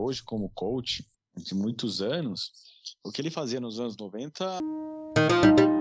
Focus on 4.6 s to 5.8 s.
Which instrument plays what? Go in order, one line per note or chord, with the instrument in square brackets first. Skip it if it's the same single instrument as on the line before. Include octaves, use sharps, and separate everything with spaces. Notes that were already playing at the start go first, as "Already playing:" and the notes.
Already playing: [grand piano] D#4
[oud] D#3
F3
[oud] G3 [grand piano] D#4
[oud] G3